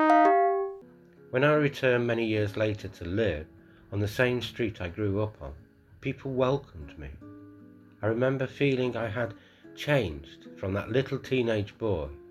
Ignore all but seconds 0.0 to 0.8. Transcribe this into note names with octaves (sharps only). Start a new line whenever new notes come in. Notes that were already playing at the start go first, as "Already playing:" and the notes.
Already playing: D#4
F5
G4